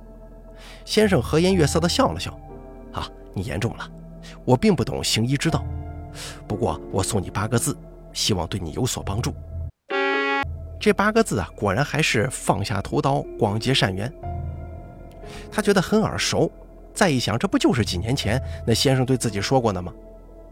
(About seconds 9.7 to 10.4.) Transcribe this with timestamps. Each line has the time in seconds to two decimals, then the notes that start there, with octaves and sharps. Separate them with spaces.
9.91 C#4 G4
10.14 G#4